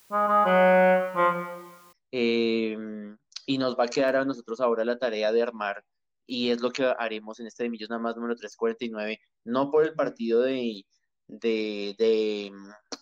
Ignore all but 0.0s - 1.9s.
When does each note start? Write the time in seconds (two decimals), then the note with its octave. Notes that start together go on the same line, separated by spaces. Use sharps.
0.12 G#3
0.28 G#3
0.45 F#3
1.16 F3